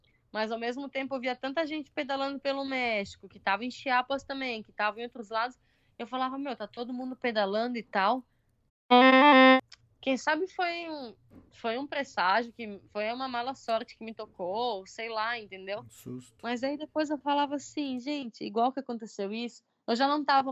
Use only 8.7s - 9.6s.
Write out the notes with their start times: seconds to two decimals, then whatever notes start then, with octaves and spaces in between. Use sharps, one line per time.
8.91 B3
9.02 C4
9.12 C4
9.22 D4
9.32 C4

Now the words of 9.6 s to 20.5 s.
Quem sabe foi um, foi um presságio, que foi uma mala sorte que me tocou, sei lá, entendeu? Um susto. Mas aí depois eu falava assim, gente, igual que aconteceu isso, eu já não tava